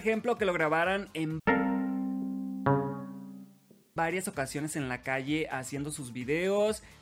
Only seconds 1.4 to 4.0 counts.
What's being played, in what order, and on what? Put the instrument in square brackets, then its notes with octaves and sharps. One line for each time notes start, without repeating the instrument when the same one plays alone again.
[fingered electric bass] G3 C4 [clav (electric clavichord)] A4 A#4 F5
[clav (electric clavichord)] C#3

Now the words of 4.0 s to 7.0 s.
varias ocasiones en la calle haciendo sus videos.